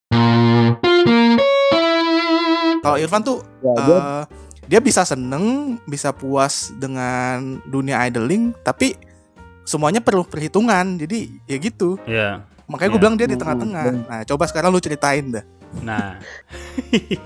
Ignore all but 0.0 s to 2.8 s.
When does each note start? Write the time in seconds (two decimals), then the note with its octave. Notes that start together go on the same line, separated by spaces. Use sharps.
0.12 A#2
0.84 F4
1.07 A#3
1.38 C#5
1.73 E4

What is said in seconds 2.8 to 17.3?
Kalau Irfan tuh Ya, eh, dia bisa seneng, bisa puas dengan dunia idling, tapi semuanya perlu perhitungan. Jadi ya gitu. Ya. Makanya gue Ya. bilang dia di tengah-tengah. hmm. Nah, coba sekarang lu ceritain dah. Nah,